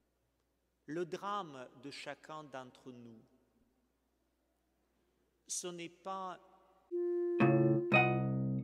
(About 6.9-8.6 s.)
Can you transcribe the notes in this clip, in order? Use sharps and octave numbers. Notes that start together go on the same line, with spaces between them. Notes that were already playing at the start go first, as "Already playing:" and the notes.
F4
A2 C#3
C2 D#5 F#5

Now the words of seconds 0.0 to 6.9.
Le drame de chacun d'entre nous, ce n'est pas